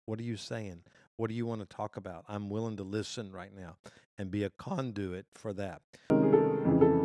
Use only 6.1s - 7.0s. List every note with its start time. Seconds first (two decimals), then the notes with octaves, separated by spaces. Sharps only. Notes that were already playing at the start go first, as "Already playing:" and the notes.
Already playing: C3 D#3 G#3 C#4 A#4
6.22 G#4
6.33 A4
6.65 F2 C#3 E3
6.81 A4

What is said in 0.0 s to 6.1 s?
What are you saying? What do you want to talk about? I'm willing to listen right now and be a conduit for that.